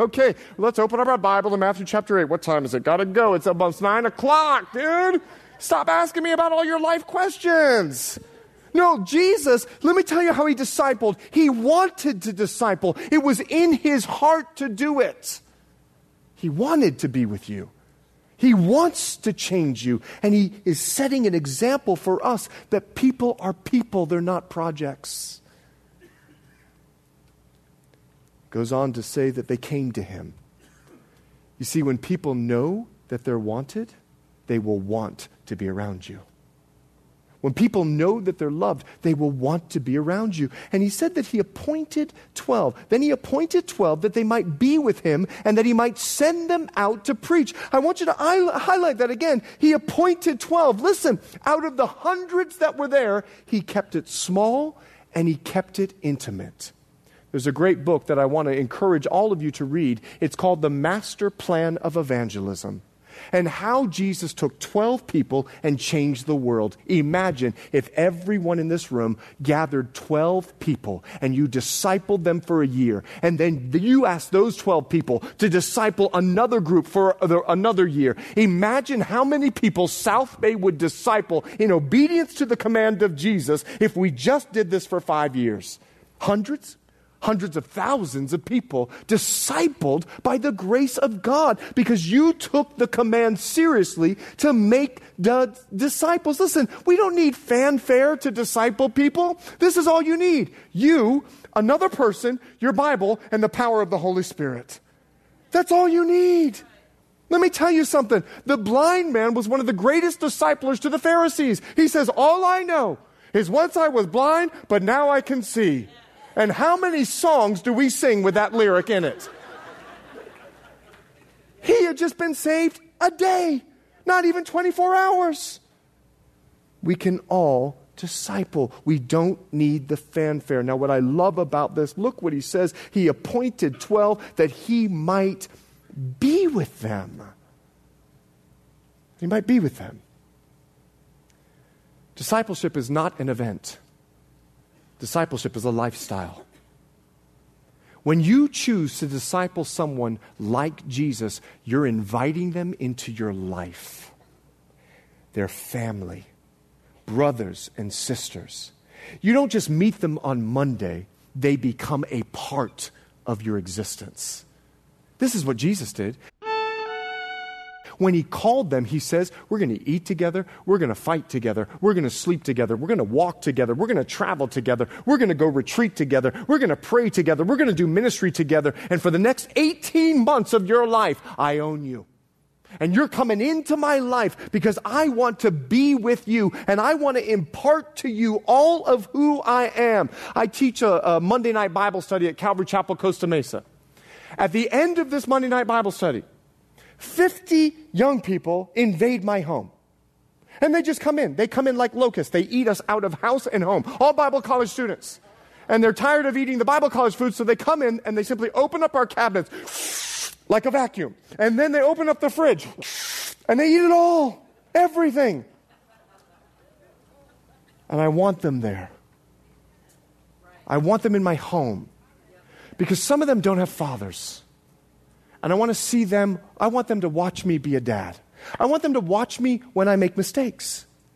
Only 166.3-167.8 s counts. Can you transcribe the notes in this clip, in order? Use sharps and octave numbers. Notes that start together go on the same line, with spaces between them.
A4 A5
F#5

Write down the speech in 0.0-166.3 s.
Okay, let's open up our Bible in Matthew chapter 8. What time is it? Got to go. It's almost 9 o'clock, dude. Stop asking me about all your life questions. No, Jesus, let me tell you how he discipled. He wanted to disciple. It was in his heart to do it. He wanted to be with you. He wants to change you. And he is setting an example for us that people are people, they're not projects. Goes on to say that they came to him. You see, when people know that they're wanted, they will want to be around you. When people know that they're loved, they will want to be around you. And he said that he appointed 12. Then he appointed 12 that they might be with him and that he might send them out to preach. I want you to highlight that again. He appointed 12. Listen, out of the hundreds that were there, he kept it small and he kept it intimate. There's a great book that I want to encourage all of you to read. It's called The Master Plan of Evangelism and how Jesus took 12 people and changed the world. Imagine if everyone in this room gathered 12 people and you discipled them for a year, and then you asked those 12 people to disciple another group for another year. Imagine how many people South Bay would disciple in obedience to the command of Jesus if we just did this for five years. Hundreds? Hundreds of thousands of people discipled by the grace of God because you took the command seriously to make the disciples. Listen, we don't need fanfare to disciple people. This is all you need. You, another person, your Bible, and the power of the Holy Spirit. That's all you need. Let me tell you something. The blind man was one of the greatest disciplers to the Pharisees. He says, All I know is once I was blind, but now I can see. And how many songs do we sing with that lyric in it? He had just been saved a day, not even 24 hours. We can all disciple. We don't need the fanfare. Now, what I love about this, look what he says. He appointed 12 that he might be with them. He might be with them. Discipleship is not an event. Discipleship is a lifestyle. When you choose to disciple someone like Jesus, you're inviting them into your life. Their family, brothers and sisters. You don't just meet them on Monday, they become a part of your existence. This is what Jesus did.